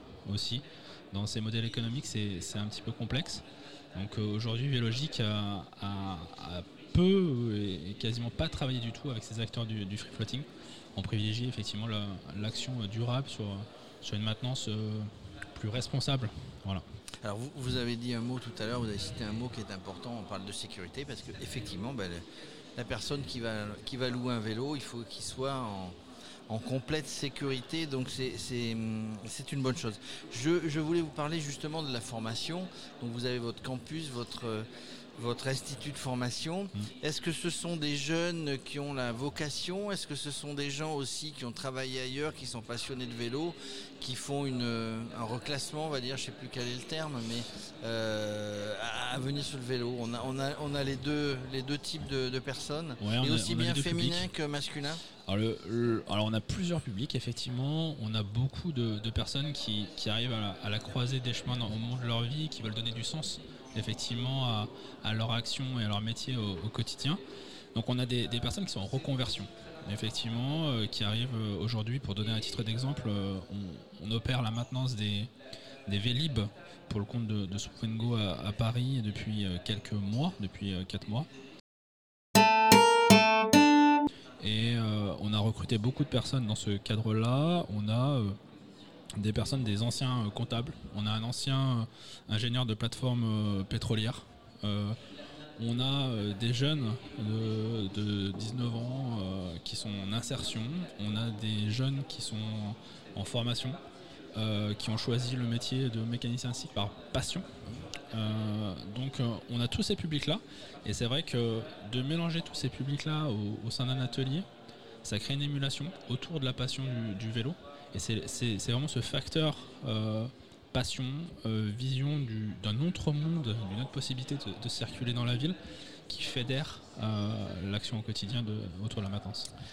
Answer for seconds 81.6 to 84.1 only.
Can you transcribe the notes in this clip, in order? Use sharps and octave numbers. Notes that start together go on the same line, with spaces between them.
A3
A#4
A3
D4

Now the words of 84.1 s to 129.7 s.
Et on a recruté beaucoup de personnes dans ce cadre-là. On a des personnes, des anciens comptables. On a un ancien ingénieur de plateforme pétrolière. On a euh, des jeunes de, 19 ans euh, qui sont en insertion, on a des jeunes qui sont en formation, euh, qui ont choisi le métier de mécanicien cycle par passion. donc on a tous ces publics-là, et c'est vrai que de mélanger tous ces publics-là au, sein d'un atelier, ça crée une émulation autour de la passion du, vélo, et c'est vraiment ce facteur passion, euh, vision d'un autre monde, d'une autre possibilité de, circuler dans la ville qui fédère euh, l'action au quotidien de, autour de la maintenance.